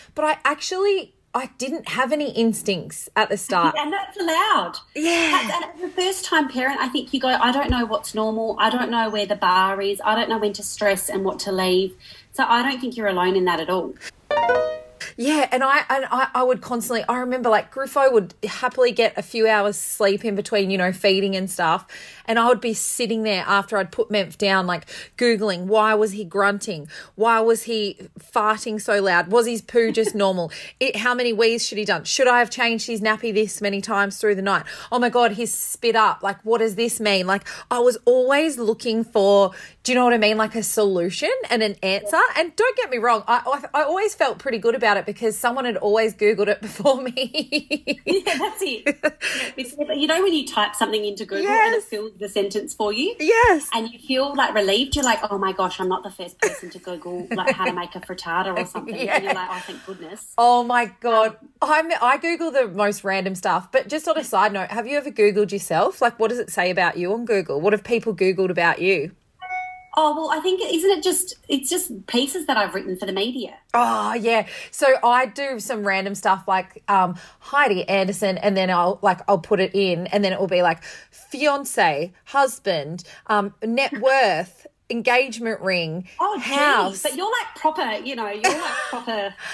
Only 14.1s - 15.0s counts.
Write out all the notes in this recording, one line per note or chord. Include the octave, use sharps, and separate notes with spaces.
D5
A#5
F5
B4
D#5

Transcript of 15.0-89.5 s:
Yeah, and I and I, I would constantly. I remember like Griffo would happily get a few hours sleep in between, you know, feeding and stuff, and I would be sitting there after I'd put Memph down, like googling why was he grunting, why was he farting so loud, was his poo just normal, it, how many wees should he done, should I have changed his nappy this many times through the night? Oh my god, he's spit up. Like, what does this mean? Like, I was always looking for, do you know what I mean, like a solution and an answer. And don't get me wrong wrong. I, I, I always felt pretty good about it because someone had always Googled it before me. yeah, that's it. you know when you type something into Google yes. and it fills the sentence for you? Yes. And you feel like relieved. You're like, oh my gosh, I'm not the first person to Google like how to make a frittata or something. Yeah. And you're like, oh, thank goodness. Oh my God. Um, I'm, I Google the most random stuff. But just on a side note, have you ever Googled yourself? Like, what does it say about you on Google? What have people Googled about you? Oh well, I think isn't it just it's just pieces that I've written for the media. Oh yeah, so I do some random stuff like um, Heidi Anderson, and then I'll like I'll put it in, and then it will be like fiance, husband, um, net worth, engagement ring, oh, house. But you're like proper, you know, you're like proper.